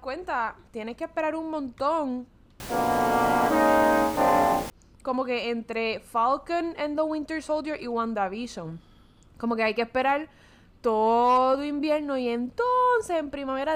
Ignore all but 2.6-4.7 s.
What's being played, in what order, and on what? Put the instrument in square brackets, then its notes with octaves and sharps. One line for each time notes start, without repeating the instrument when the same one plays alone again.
[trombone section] F2 B2 D3 A#3 B3
G#3 A#3 C#4 D#4
A#1 F#2 C#3 F3 C4 D4